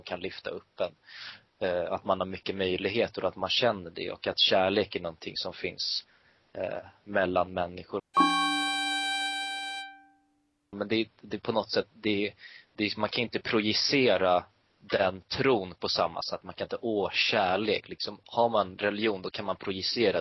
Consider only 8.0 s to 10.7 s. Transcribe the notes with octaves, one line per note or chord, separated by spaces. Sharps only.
D4 G5 C#6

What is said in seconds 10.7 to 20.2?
Men det, det är på något sätt, det, det, man kan inte projicera den tron på samma sätt. Man kan inte, åh, kärlek, liksom. Har man religion då kan man projicera